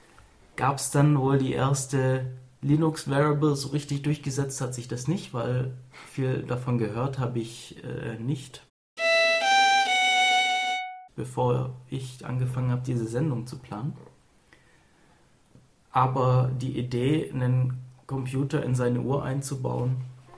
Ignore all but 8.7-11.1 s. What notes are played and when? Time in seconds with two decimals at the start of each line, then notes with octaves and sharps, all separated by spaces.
8.99 E5
9.44 G5
9.89 F#5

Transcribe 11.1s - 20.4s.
bevor ich angefangen habe, diese Sendung zu planen. Aber die Idee, einen Computer in seine Uhr einzubauen,